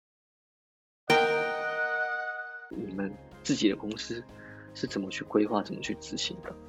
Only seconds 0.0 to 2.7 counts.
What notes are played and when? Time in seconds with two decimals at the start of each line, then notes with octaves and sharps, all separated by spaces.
1.10 A#4 D#5 F#5 G5